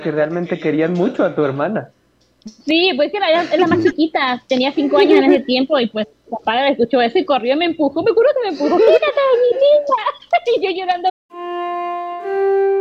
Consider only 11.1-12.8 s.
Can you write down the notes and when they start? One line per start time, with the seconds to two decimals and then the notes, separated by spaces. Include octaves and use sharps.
11.33 F4
12.21 G4